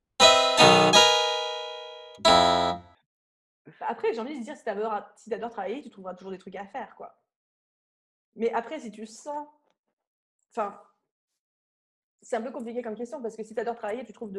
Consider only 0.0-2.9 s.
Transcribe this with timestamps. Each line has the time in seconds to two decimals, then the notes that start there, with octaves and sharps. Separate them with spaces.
0.20 C4 B4 D#5 E5
0.58 B1 D#3 B3 D#4 A5
0.93 A#4 B4 D#5 G#5
2.25 F2 E4